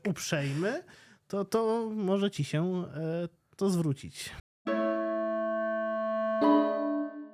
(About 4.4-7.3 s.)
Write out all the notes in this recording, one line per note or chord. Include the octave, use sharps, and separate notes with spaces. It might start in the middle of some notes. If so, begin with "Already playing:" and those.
A3 E4 C#5
D4 G#4 D#5 B5